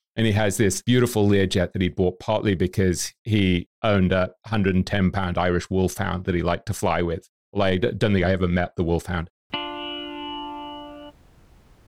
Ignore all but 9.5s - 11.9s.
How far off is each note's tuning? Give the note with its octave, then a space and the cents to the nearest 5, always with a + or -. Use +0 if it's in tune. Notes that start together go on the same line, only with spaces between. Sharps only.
D4 +0 F4 +0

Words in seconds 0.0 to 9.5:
And he has this beautiful Learjet that he bought partly because he owned a 110 pound Irish wolfhound that he liked to fly with. Well, I don't think I ever met the wolfhound.